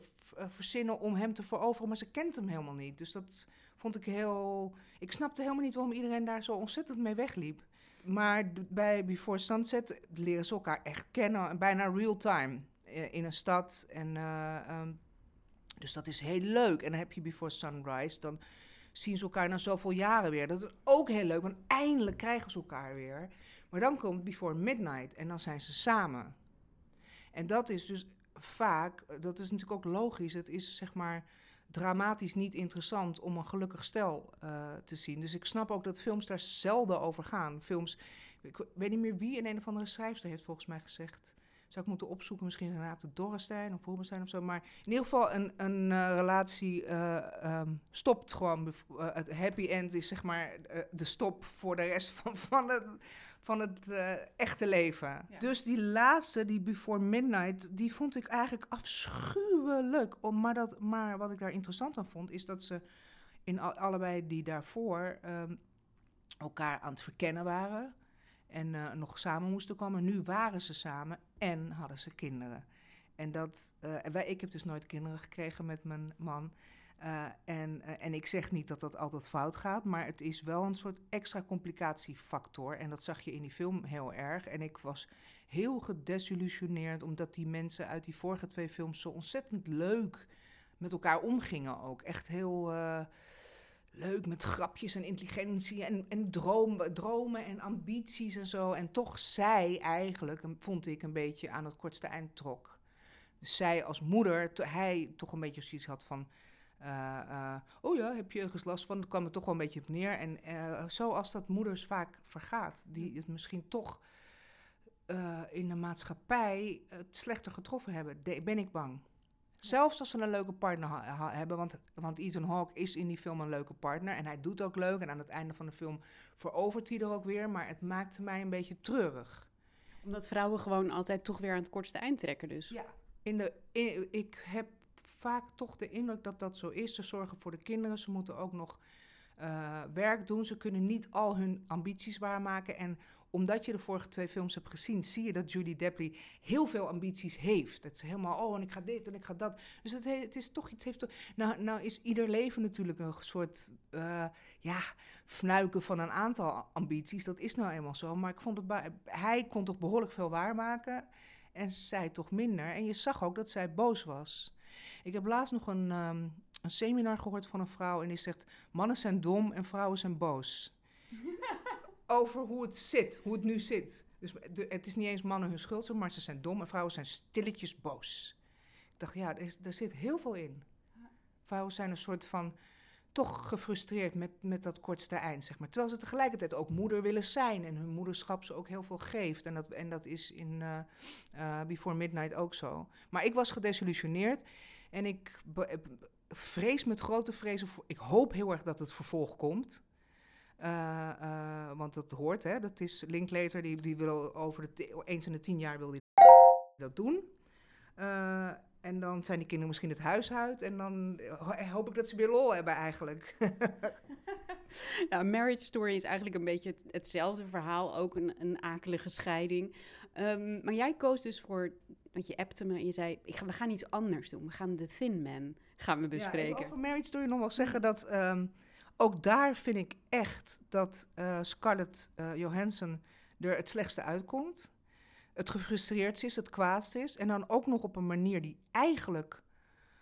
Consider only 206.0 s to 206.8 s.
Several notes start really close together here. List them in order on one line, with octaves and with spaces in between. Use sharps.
G5 F5 C5 A#5